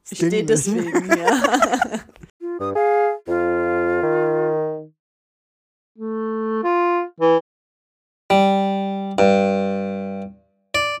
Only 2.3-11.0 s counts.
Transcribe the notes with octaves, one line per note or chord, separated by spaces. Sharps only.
F4
G2 D#6
G#4 F5
F2 F4
D#3
A3
F4
E3
G3
G2
D5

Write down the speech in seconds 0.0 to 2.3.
Ich stehe deswegen, ja.